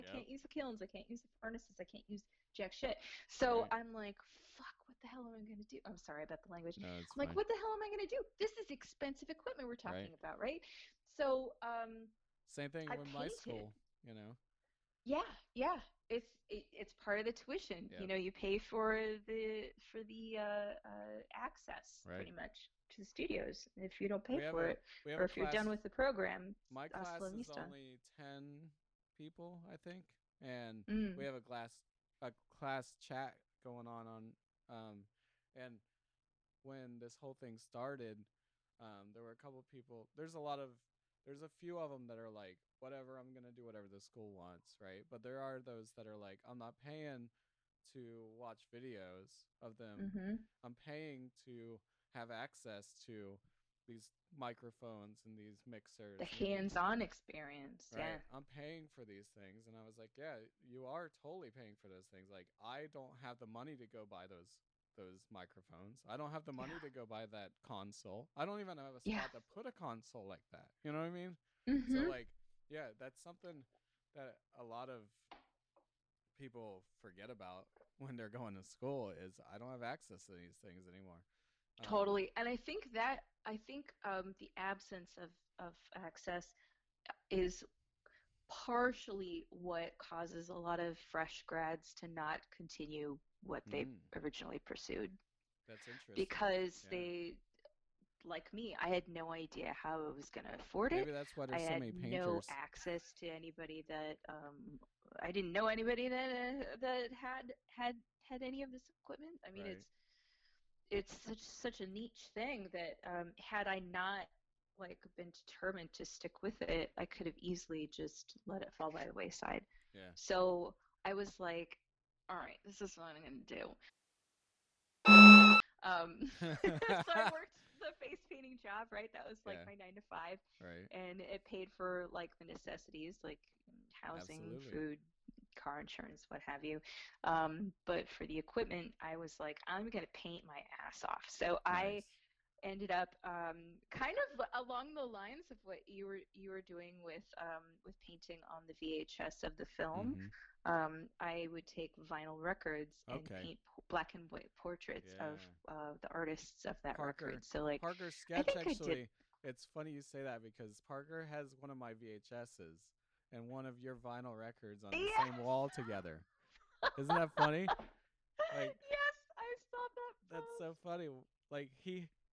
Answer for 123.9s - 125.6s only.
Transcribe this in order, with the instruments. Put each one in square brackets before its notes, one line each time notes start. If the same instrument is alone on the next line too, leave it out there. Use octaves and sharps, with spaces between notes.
[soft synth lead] G#3 [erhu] E6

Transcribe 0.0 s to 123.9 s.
Yep. can't use the kilns. I can't use the furnaces. I can't use jack shit. So Right. I'm like, fuck, what the hell am I gonna do? I'm sorry about the language. No, I'm like, what the hell am I gonna do? This is expensive equipment we're talking Right. about, right? So um Same thing I with my school, you know. yeah, yeah. It's it, it's part of the tuition. Yep. You know, you pay for the for the uh, uh, access Right. pretty much to the studios. If you don't pay for a- it, or if you're done with the program, my class is only ten people, I think, and mm, we have a class a class chat going on on um and when this whole thing started um there were a couple people there's a lot of there's a few of them that are like whatever i'm gonna do whatever the school wants right? But there are those that are like i'm not paying to watch videos of them. Hmm i'm paying to have access to these microphones and these mixers the hands-on experience. Right. Yeah. I'm paying for these things. And I was like, yeah, you are totally paying for those things. Like I don't have the money to go buy those those microphones. I don't have the money Yeah. to go buy that console. I don't even have a spot Yeah. to put a console like that. You know what I mean? Mhm. So like, yeah, that's something that a lot of people forget about when they're going to school is I don't have access to these things anymore. Um, Totally. And I think that I think um, the absence of, of access is partially what causes a lot of fresh grads to not continue what they Mm. originally pursued That's interesting. because Yeah. they like me i had no idea how i was going to afford it maybe that's why i there's so had many no access to anybody that um i didn't know anybody that uh, that had had had any of this equipment i mean Right. it's it's such such a niche thing that um had i not like been determined to stick with it i could have easily just let it fall by the wayside yeah. so i was like all right this is what i'm going to do